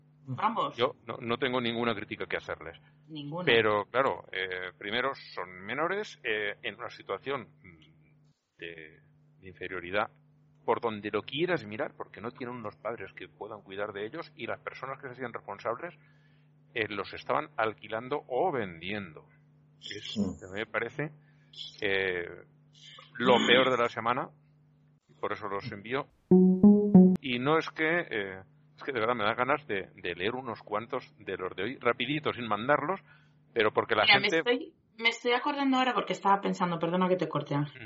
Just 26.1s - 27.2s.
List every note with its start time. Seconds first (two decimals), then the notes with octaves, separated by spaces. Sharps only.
26.31 F#3
26.63 G#3
26.95 F#3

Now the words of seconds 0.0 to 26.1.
Vamos. Yo no, no, tengo ninguna crítica que hacerles. Ninguna. Pero claro, eh, primero son menores eh, en una situación de, de inferioridad por donde lo quieras mirar, porque no tienen unos padres que puedan cuidar de ellos y las personas que se hacían responsables eh, los estaban alquilando o vendiendo. Es, me parece eh, lo peor de la semana, por eso los envío.